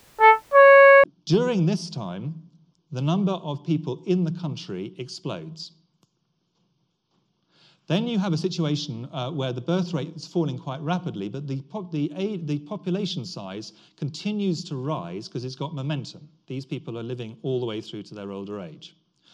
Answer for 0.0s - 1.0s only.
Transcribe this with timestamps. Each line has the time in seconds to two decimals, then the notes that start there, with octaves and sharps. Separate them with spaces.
0.20 A4
0.54 C#5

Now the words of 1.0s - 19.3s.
during this time, the number of people in the country explodes. Then you have a situation uh, where the birth rate is falling quite rapidly, but the, po- the, the population size continues to rise because it's got momentum. These people are living all the way through to their older age.